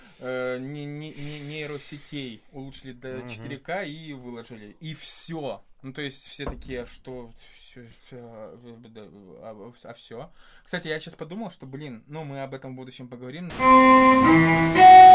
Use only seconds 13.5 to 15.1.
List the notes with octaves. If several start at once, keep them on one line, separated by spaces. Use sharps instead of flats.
C4
E3
F#4